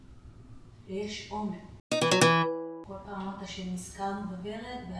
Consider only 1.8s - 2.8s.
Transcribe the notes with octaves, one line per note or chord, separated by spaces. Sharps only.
D#4
E3
F#3
E3